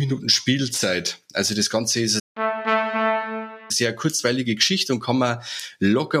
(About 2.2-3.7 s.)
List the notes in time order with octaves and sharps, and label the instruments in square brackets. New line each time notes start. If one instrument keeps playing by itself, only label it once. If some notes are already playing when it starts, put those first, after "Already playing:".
[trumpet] A3
A3
A3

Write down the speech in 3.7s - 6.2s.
sehr kurzweilige Geschichte und kann man locker